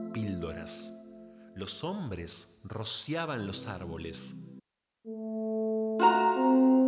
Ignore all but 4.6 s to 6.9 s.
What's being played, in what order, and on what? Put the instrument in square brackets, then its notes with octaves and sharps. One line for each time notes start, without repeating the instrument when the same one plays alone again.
[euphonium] A3
[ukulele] F4 F#4 A#5
[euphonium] C4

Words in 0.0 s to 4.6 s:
píldoras. Los hombres rociaban los árboles.